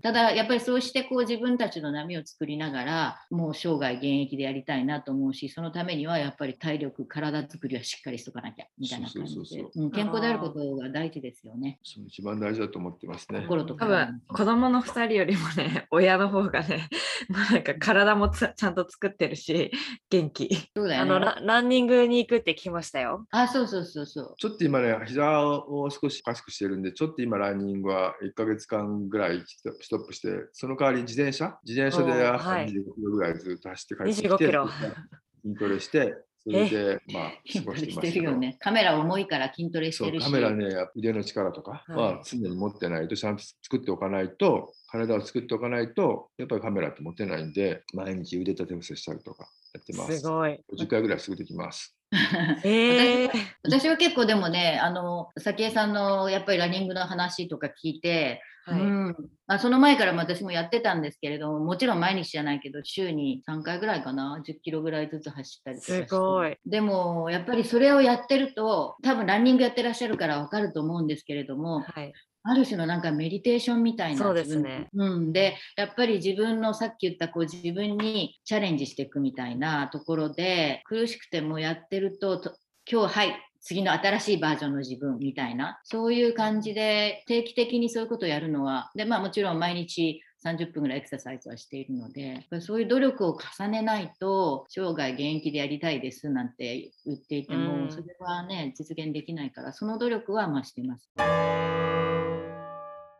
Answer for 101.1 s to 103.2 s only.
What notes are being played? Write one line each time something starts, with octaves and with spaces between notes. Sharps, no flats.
F#2 E3 D5 G#5 A6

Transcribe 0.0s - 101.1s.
ただやっぱりそうしてこう自分たちの波を作りながらもう生涯現役でやりたいなと思うしそのためにはやっぱり体力体作りはしっかりしとかなきゃみたいな感じでうん健康であることが大事ですよねそう一番大事だと思ってますね。心と多体分子供の2人よりもね、 親の方がね、まあなんか体もつちゃんと作ってるし、元気。そうだよあのねラランニングに行くって聞きましたよ。あそうそうそうそう。ちょっと今ね、膝を少しおかしくしてるんで、ちょっと今ランニングは1ヶ月間ぐらいストップして、その代わり自転車？自転車でおー朝はい25キロぐらいずっと走って帰ってきて、25キロ。筋トレして、それで、まあ、過ごしてますけねカメラ重いから筋トレしてるしカメラね、腕の力とかはは常に持ってないと、ちゃんと作っておかないと、体を作っておかないと、やっぱりカメラって持てないんで、毎日腕立て伏せしたりとかやってますす。ごい。50回ぐらいすぐできます。えー、私は結構でもねあの早紀江さんのやっぱりランニングの話とか聞いてはいうんまあ、その前からも私もやってたんですけれども、もちろん毎日じゃないけど、週に3回ぐらいかな、10キロぐらいずつ走ったりとかすごい。でも、やっぱりそれをやってると、多分ランニングやってらっしゃるからわかると思うんですけれども、はい。ある種のなんかメディテーションみたいな。そうですねうん。で、やっぱり自分のさっき言ったこう自分にチャレンジしていくみたいなところで、苦しくてもやってると、と 今日はい、次の新しいバージョンの自分みたいな、そういう感じで定期的にそういうことをやるのは、で、まあもちろん毎日30分ぐらいエクササイズはしているので、そういう努力を重ねないと、生涯現役でやりたいですなんて言っていても、うんそれはね、実現できないから、その努力はまあしてます。